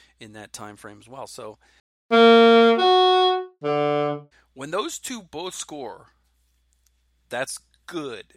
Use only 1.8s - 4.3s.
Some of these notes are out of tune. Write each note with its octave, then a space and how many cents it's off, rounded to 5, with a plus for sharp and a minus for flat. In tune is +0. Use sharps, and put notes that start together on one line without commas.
A#3 -20
F#4 -5
D3 +0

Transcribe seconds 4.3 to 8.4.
when those two both score, that's good.